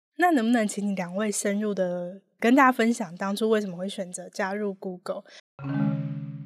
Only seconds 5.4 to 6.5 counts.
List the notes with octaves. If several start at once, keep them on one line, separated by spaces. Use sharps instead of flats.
C#3
C#4
D#3
G#3
C#3